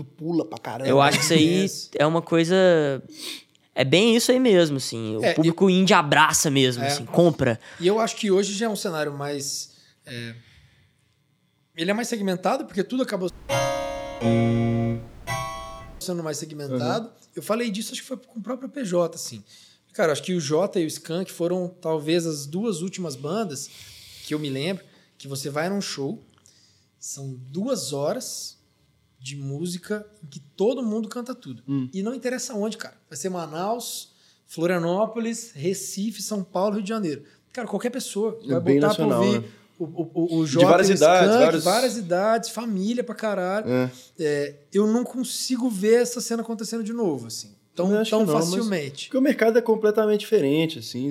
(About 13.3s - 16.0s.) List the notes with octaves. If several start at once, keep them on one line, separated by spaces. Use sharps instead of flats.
C#4 D#4 E4 D#5 F5 G#5
A#2 C#3
E4 E5 G5 C#6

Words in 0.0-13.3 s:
pula pra caramba. Eu acho que isso aí é uma coisa. É bem isso aí mesmo, assim. O É, público indie abraça mesmo, É. assim, compra. E eu acho que hoje já é um cenário mais. é, Ele é mais segmentado, porque tudo acabou